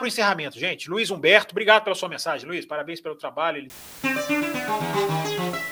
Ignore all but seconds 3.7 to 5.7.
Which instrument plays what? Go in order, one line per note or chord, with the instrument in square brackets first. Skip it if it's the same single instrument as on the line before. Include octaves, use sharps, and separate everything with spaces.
[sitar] C4
D5
D4
E4
B3
G#3
E2
G3
D#3
G#4
F3
E5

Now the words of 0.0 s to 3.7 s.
para o encerramento, gente, Luiz Humberto, obrigado pela sua mensagem, Luiz, parabéns pelo trabalho, ele